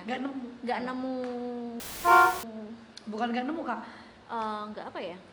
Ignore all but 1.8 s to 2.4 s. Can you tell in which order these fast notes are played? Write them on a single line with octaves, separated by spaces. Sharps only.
F4 A#4 F#4